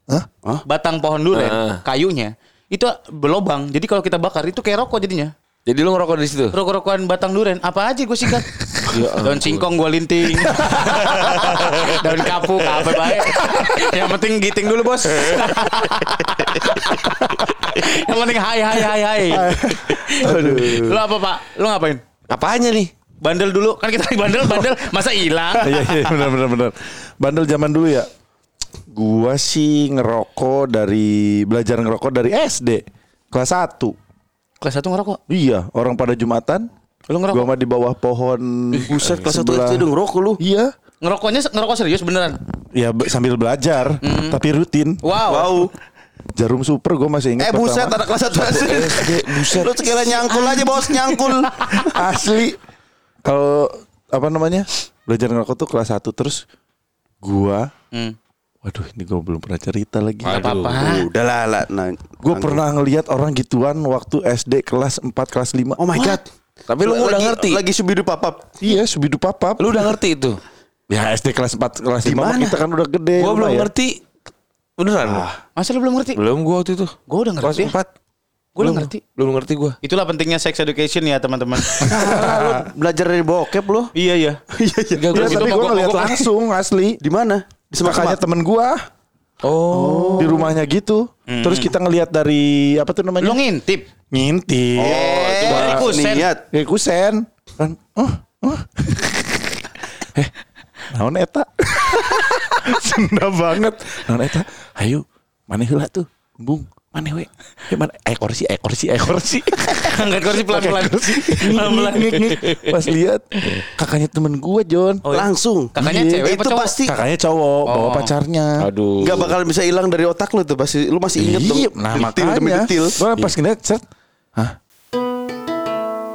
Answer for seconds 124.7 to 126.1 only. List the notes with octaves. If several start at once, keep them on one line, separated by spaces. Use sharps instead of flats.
B3
A4
E4
A3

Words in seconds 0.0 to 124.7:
Hah? Hah? Batang pohon duren, Ah. kayunya itu berlobang. Jadi kalau kita bakar itu kayak rokok jadinya. Jadi lu ngerokok di situ? Rokok-rokokan batang duren, apa aja gue sikat. Daun singkong gue linting. Daun kapuk, apa baik. Yang penting giting dulu bos. Yang penting hai hai hai hai. Aduh. Lu apa pak? Lu ngapain? Apanya nih? Bandel dulu kan kita bandel bandel masa hilang? Iya iya benar benar benar. Bandel zaman dulu ya. Gua sih ngerokok dari belajar ngerokok dari SD kelas 1. Kelas satu ngerokok. Iya, orang pada Jumatan. Lu ngerokok? Gua mah di bawah pohon. Buset kelas satu sebelah- SD udah ngerokok lu. Iya. Ngerokoknya ngerokok serius beneran? Ya be- sambil belajar, tapi rutin. Wow. Wow. Jarum super gue masih ingat Eh buset pertama. anak kelas satu SD. buset. Lu sekalian nyangkul aja bos nyangkul. Asli. Kalau apa namanya? Belajar ngerokok tuh kelas 1 terus gua Hmm. Waduh, ini gue belum pernah cerita lagi. Gak apa-apa. Udah lah lah. Nah, Gue pernah ngelihat orang gituan waktu SD kelas 4 kelas 5. Oh my god. Tapi lu udah lagi, ngerti? Lagi subidu papap. Iya, subidu papap. Lu udah ngerti itu? Ya SD kelas 4 kelas 5 Di mana? kita kan udah gede. Gua belum lumayan. ngerti. Beneran? Masa lu belum ngerti? Belum gua waktu itu. Gue udah Kelas ngerti. 4. Gue udah ngerti. Belum ngerti gua. Itulah pentingnya sex education ya teman-teman. belajar dari bokep lu. iya iya. Iya iya. Ya, tapi gue gua- ngeliat langsung asli. Di mana? Di Makanya semak temen gua Oh. di rumahnya gitu. Terus kita ngelihat dari apa tuh namanya? Lu ngintip. Ngintip. Oh, itu dari kusen. niat. Ya kusen. Kan oh, oh. eh, naon eta? Sunda banget. Naon eta? Ayo, mana heula tuh? Bung, mana we? Eh, mana? Ekor sih, ekor sih, ekor sih. Angkat kursi pelan-pelan. Pelan-pelan. Ngik, ngik, ngik. Pas lihat kakaknya temen gua, John. Oh, iya. Langsung. Kakaknya Iya, cewek apa itu cowok? pasti Kakaknya cowok, bawa Oh. pacarnya. Aduh. Gak bakal bisa hilang dari otak lu tuh pasti lu masih inget dong. Iya, nah detil demi makanya. detil. Gua pas ngeliat, set, hah,